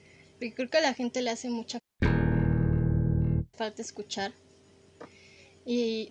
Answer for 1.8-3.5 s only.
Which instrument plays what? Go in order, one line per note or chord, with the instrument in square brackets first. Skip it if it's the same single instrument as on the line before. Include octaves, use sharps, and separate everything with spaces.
[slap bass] D#1 E2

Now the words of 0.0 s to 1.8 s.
porque creo que a la gente le hace mucha